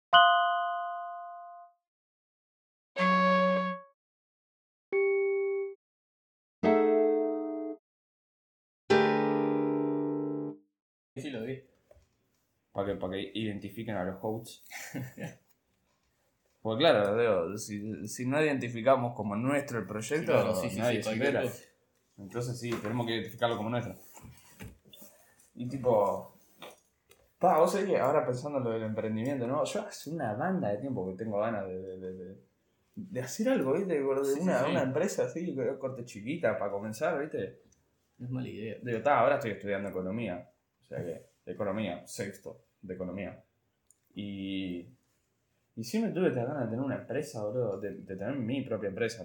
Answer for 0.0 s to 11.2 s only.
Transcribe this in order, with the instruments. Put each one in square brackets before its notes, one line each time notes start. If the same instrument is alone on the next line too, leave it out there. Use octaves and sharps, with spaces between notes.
[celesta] F5 C6 D#6 F#6 F#7 G7
[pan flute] F#3 [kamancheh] C#5
[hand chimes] G4 C#7
[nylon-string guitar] A3 D#4 G#4 A4 E5 F#5
[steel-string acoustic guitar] D3 A3 G4 G#4 A#4 B4